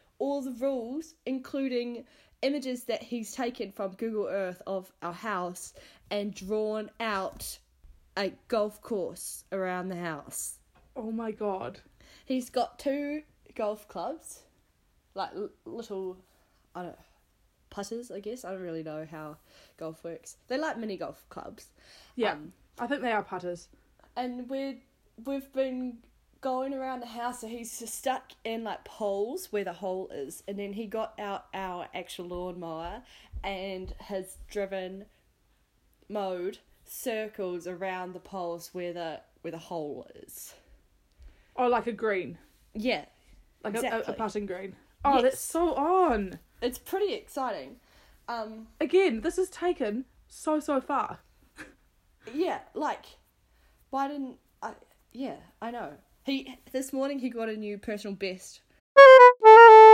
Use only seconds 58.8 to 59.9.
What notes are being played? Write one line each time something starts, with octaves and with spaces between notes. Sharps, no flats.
C#5
C5
B4
A4
A#4
A4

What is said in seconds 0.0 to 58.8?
all the rules, including images that he's taken from Google Earth of our house and drawn out a golf course around the house. Oh my god. He's got two golf clubs, like l- little, I don't putters. I guess I don't really know how golf works. They're like mini golf clubs. Yeah, Um, I think they are putters. and we're we've been going around the house. So he's just stuck in like poles where the hole is, and then he got out our actual lawnmower and has driven, mowed circles around the poles where the where the hole is. Oh, like a green. Yeah, Like a- a, Exactly. a putting green. Oh, Yes. that's so on. It's pretty exciting. Um, Again, this is taken so so far. Yeah, like, didn't I? Yeah, I know. He this morning he got a new personal best